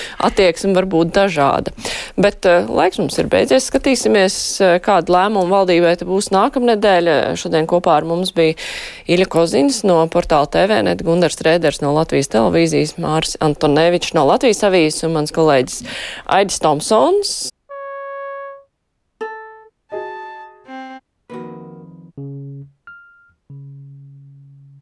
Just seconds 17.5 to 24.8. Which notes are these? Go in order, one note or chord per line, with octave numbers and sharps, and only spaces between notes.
C#5
A4
F#4 G#4 D#5 A5
C4
F2 D#3 A#3 F#4 B4
C#3
F6
C#3